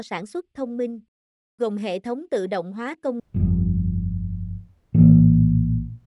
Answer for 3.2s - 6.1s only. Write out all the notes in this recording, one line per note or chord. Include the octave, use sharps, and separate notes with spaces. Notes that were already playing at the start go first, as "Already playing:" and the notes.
G1 F2
A#1 A2 E3 A#3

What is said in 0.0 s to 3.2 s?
sản xuất thông minh, gồm hệ thống tự động hóa công